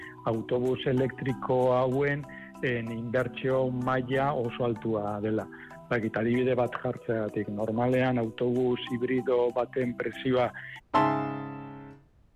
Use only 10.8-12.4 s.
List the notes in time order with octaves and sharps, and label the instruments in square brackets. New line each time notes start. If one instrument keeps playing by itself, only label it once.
[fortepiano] G#2 C#3 E5 A5 C6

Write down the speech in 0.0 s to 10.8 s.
autobus elektriko hauen en inbertsio maila oso altua dela. Bakit, adibide bat jartzeatik, normalean autobus hibrido baten presioa